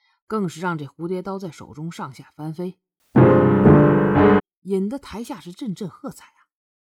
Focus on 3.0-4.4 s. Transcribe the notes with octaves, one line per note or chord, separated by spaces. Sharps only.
G1 G2 C3 F3 G#3
G1 G2 D3 F3 G#3
G1 D3 G#3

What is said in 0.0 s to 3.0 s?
更是让这蝴蝶刀在手中上下翻飞，